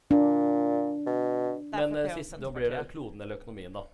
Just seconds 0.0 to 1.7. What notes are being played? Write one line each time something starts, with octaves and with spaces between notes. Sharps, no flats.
A#2 D4
B2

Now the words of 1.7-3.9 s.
det er men, FrP sist, Da blir det kloden eller økonomien, da.